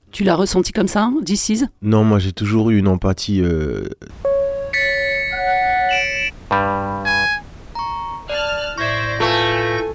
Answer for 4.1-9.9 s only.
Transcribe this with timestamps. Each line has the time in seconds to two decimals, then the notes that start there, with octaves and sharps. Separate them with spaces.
4.25 C#5
4.73 A6 B6 C#7
5.33 F#5
5.89 D7 E7 F#7
6.51 G2 G3
7.05 G#5
7.75 A#5 C#6
8.29 D5 A5 F6 F#6
8.78 A2 C5 D5 E5 C#6 G6 G#6 A#6
9.20 A3 F4 B4 F5 G#5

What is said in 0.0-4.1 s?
Tu l'as ressenti comme ça, DC's Non, moi j'ai toujours eu une empathie euh,